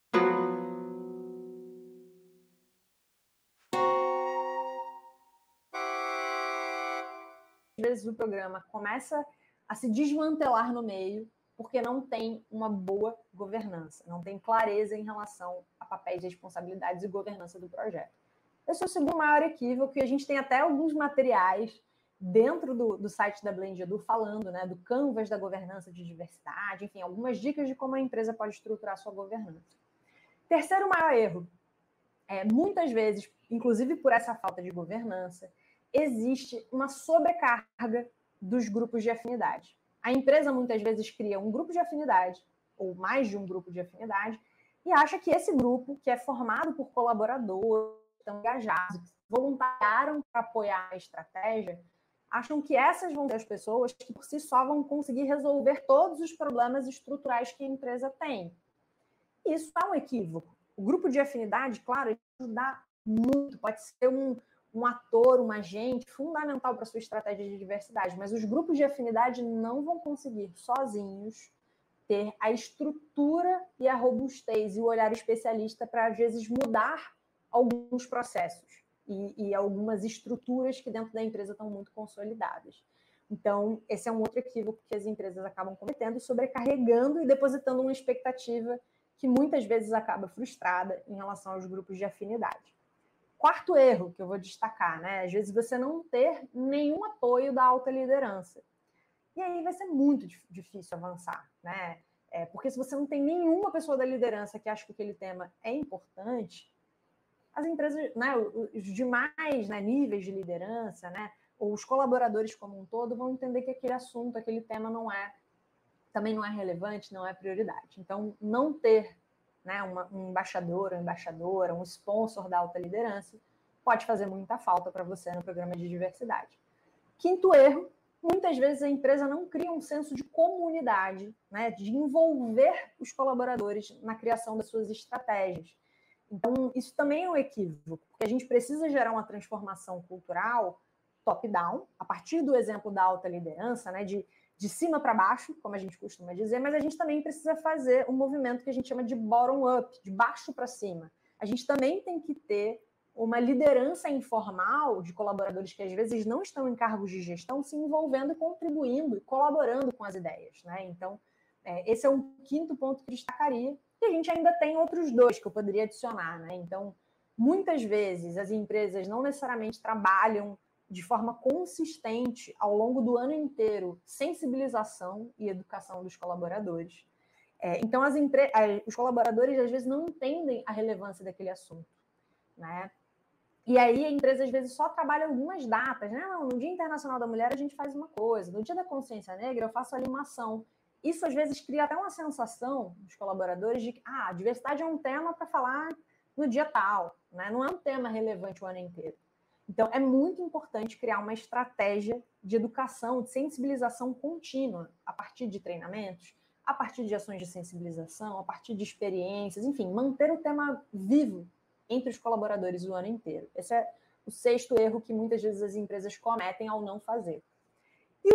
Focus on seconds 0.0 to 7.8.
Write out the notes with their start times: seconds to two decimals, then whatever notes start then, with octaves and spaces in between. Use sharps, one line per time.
0.13 F3 F#3 B3 F#4
3.73 C4 F#4 A#5
5.74 E4 G4 C5 F#5 C#6 D6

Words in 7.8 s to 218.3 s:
vezes o programa começa a se desmantelar no meio porque não tem uma boa governança, não tem clareza em relação a papéis, responsabilidades e governança do projeto. Esse é o segundo maior equívoco, e a gente tem até alguns materiais dentro do, do site da Blend Edu falando né, do canvas da governança de diversidade, enfim, algumas dicas de como a empresa pode estruturar sua governança. Terceiro maior erro, é, muitas vezes, inclusive por essa falta de governança, existe uma sobrecarga dos grupos de afinidade. A empresa muitas vezes cria um grupo de afinidade, ou mais de um grupo de afinidade, e acha que esse grupo, que é formado por colaboradores, estão engajados, que voluntariaram para apoiar a estratégia, acham que essas vão ser as pessoas que por si só vão conseguir resolver todos os problemas estruturais que a empresa tem. Isso é um equívoco. O grupo de afinidade, claro, ajuda muito, pode ser um, um ator, um agente fundamental para sua estratégia de diversidade, mas os grupos de afinidade não vão conseguir sozinhos ter a estrutura e a robustez e o olhar especialista para, às vezes, mudar alguns processos e, e, algumas estruturas que dentro da empresa estão muito consolidadas. Então, esse é um outro equívoco que as empresas acabam cometendo, sobrecarregando e depositando uma expectativa que muitas vezes acaba frustrada em relação aos grupos de afinidade. Quarto erro que eu vou destacar, né? Às vezes você não ter nenhum apoio da alta liderança. E aí vai ser muito difícil avançar, né? É, porque se você não tem nenhuma pessoa da liderança que acha que aquele tema é importante, as empresas, né, os demais né, níveis de liderança, né, ou os colaboradores como um todo vão entender que aquele assunto, aquele tema não é, também não é relevante, não é prioridade. Então, não ter né, uma, um embaixador ou embaixadora, um sponsor da alta liderança, pode fazer muita falta para você no programa de diversidade. Quinto erro, muitas vezes a empresa não cria um senso de comunidade, né, de envolver os colaboradores na criação das suas estratégias. Então, isso também é um equívoco, porque a gente precisa gerar uma transformação cultural top-down, a partir do exemplo da alta liderança, né, de de cima para baixo, como a gente costuma dizer, mas a gente também precisa fazer um movimento que a gente chama de bottom-up, de baixo para cima. A gente também tem que ter uma liderança informal de colaboradores que às vezes não estão em cargos de gestão se envolvendo, contribuindo e colaborando com as ideias. Né? Então, é, esse é um quinto ponto que destacaria. E a gente ainda tem outros dois que eu poderia adicionar. Né? Então, muitas vezes as empresas não necessariamente trabalham de forma consistente ao longo do ano inteiro sensibilização e educação dos colaboradores. É, então, as empre... os colaboradores às vezes não entendem a relevância daquele assunto, né? E aí a empresa às vezes só trabalha algumas datas, né? Não, no Dia Internacional da Mulher a gente faz uma coisa, no Dia da Consciência Negra eu faço ali uma ação. Isso às vezes cria até uma sensação dos colaboradores de que ah, a diversidade é um tema para falar no dia tal, né? Não é um tema relevante o ano inteiro. Então, é muito importante criar uma estratégia de educação, de sensibilização contínua, a partir de treinamentos, a partir de ações de sensibilização, a partir de experiências, enfim, manter o tema vivo entre os colaboradores o ano inteiro. Esse é o sexto erro que muitas vezes as empresas cometem ao não fazer. E